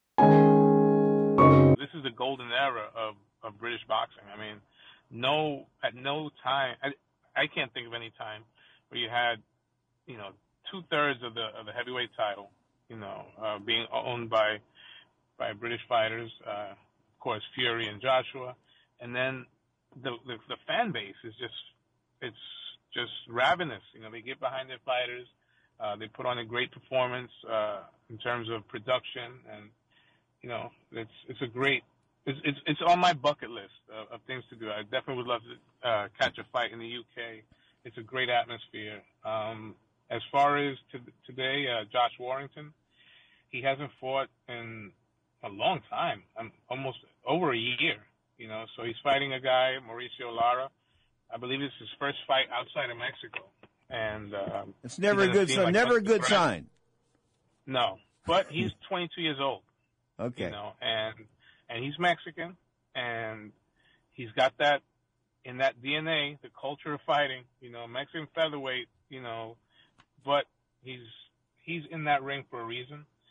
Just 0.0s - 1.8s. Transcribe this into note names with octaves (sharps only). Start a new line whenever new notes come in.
D#3 G#3 C#4 G#5
F#2 C#3 F#3 C4 D#4 C#6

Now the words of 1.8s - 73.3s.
This is the golden era of of British boxing. I mean, no, at no time, I, I can't think of any time where you had, you know, two thirds of the of the heavyweight title, you know, uh, being owned by by British fighters. Uh, of course, Fury and Joshua, and then the, the the fan base is just it's just ravenous. You know, they get behind their fighters. Uh, they put on a great performance uh, in terms of production, and you know, it's it's a great. It's it's, it's on my bucket list of, of things to do. I definitely would love to uh, catch a fight in the UK. It's a great atmosphere. Um, as far as to, today, uh, Josh Warrington, he hasn't fought in a long time, um, almost over a year. You know, so he's fighting a guy, Mauricio Lara. I believe it's his first fight outside of Mexico and um, it's never a good sign. Like never a good sign. No, but he's 22 years old. Okay. You know, and and he's Mexican, and he's got that in that DNA, the culture of fighting. You know, Mexican featherweight. You know, but he's he's in that ring for a reason.